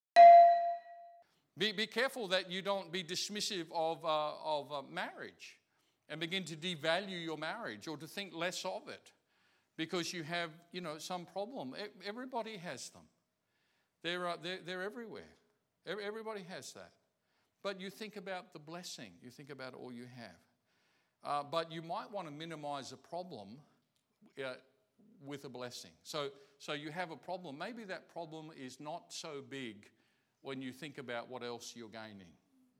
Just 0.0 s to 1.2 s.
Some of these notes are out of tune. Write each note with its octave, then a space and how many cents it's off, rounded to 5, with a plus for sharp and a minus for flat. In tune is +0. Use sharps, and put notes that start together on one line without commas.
F5 -25